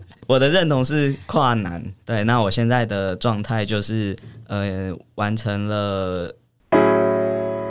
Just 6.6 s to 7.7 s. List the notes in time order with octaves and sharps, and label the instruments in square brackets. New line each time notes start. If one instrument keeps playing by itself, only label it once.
[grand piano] A2 F#3 C#4 E4 G#4